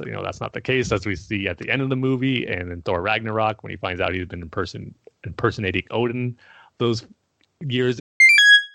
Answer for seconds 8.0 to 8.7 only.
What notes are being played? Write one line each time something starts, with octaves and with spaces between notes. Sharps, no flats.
C7
D7
G#6